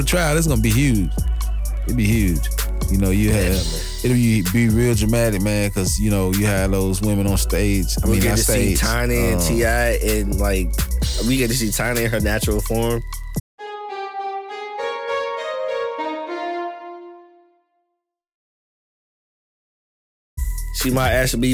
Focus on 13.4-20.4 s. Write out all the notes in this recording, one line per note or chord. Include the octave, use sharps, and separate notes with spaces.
G#4
G4
G4
G#4
A#4 C#5
A#4 C#5
C5 D#5
A#4 C#5
D#4
F4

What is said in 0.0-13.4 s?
trial, it's gonna be huge. It'd be huge. You know, you have it'll be, be real dramatic, man, cause you know you have those women on stage. I We mean, get to see stage. Tiny and um, T.I and like we get to see Tiny in her natural form.